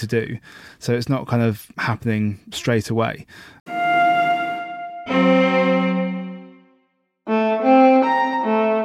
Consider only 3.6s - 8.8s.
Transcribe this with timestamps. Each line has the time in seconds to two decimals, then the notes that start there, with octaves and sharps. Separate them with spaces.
3.72 F5
5.08 F#3 C4
7.28 A3
7.63 C4
8.05 A#5
8.44 A3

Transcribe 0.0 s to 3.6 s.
to do. So it's not kind of happening straight away.